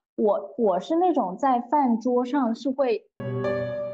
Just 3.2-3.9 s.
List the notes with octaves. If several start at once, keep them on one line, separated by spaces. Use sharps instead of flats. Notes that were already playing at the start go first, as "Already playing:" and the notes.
Already playing: B2 G3 C#5
D5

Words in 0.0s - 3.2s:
我我是那种在饭桌上是会。